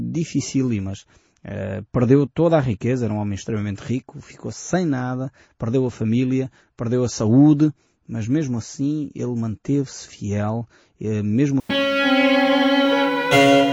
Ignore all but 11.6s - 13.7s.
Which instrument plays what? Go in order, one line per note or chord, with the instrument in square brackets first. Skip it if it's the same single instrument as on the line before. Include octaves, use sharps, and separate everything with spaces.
[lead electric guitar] C#4
[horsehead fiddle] C4
B4
[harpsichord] C#3 F5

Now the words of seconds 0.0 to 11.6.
dificílimas. Uh, perdeu toda a riqueza, era um homem extremamente rico, ficou sem nada, perdeu a família, perdeu a saúde, mas mesmo assim ele manteve-se fiel, uh, mesmo